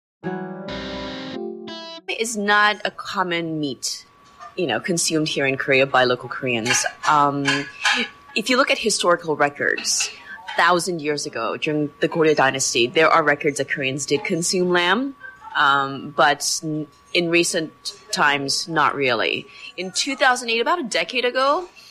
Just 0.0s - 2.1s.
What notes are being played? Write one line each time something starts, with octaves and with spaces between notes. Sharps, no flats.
E3 F#3 G3 F#4
A#1 C4 D#4 F#5 B5
A3 F4 G4
E4